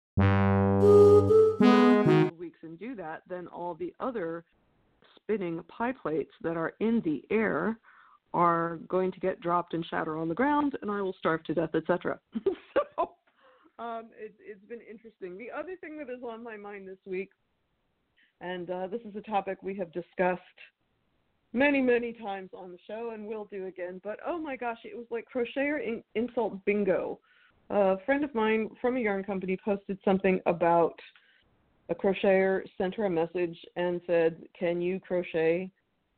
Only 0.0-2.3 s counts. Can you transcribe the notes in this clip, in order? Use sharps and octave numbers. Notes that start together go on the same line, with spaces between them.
G2
G#4
A4
G#3 B3
D#3 F#4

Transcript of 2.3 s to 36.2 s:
of weeks and do that, then all the other spinning pie plates that are in the air are going to get dropped and shatter on the ground, and I will starve to death, etc. so um, it, it's been interesting. The other thing that is on my mind this week and uh, this is a topic we have discussed many, many times on the show and will do again. But oh my gosh, it was like crocheter in- insult bingo. a friend of mine from a yarn company posted something about a crocheter sent her a message and said, Can you crochet?